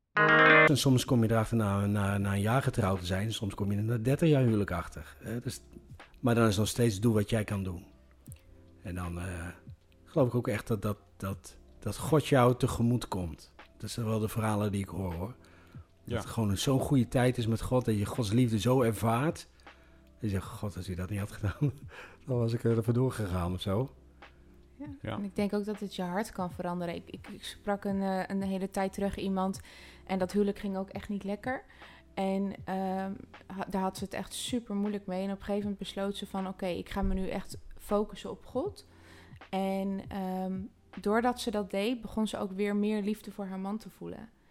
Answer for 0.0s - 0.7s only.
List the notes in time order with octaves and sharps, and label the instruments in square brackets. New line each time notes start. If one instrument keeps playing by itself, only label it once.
[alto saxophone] D#3 [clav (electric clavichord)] G#3
[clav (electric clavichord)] A#3
C4
D#4
D4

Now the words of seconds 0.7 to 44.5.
En soms kom je erachter na, na, na een jaar getrouwd te zijn. Soms kom je er na 30 jaar huwelijk achter. Hè, dus, maar dan is nog steeds doe wat jij kan doen. En dan... Uh, geloof ik ook echt dat, dat, dat, dat God jou tegemoet komt. Dat zijn wel de verhalen die ik hoor hoor. Dat het gewoon zo'n goede tijd is met God, dat je Gods liefde zo ervaart. En je zegt, God, als je dat niet had gedaan, dan was ik er vandoor gegaan of zo. Ja. ja. En ik denk ook dat het je hart kan veranderen. Ik, ik, ik sprak een, eh, een hele tijd terug iemand en dat huwelijk ging ook echt niet lekker. En ehm, daar had ze het echt super moeilijk mee. En op een gegeven moment besloot ze van... oké, ik ga me nu echt focussen op God. En ehm, doordat ze dat deed, begon ze ook weer meer liefde voor haar man te voelen.